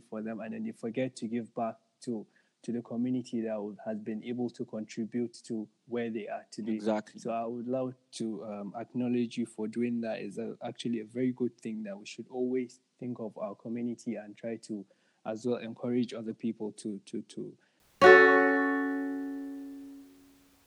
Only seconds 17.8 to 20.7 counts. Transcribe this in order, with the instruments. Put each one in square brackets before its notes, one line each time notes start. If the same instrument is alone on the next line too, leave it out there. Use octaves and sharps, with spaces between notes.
[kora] C#4 F#4 A4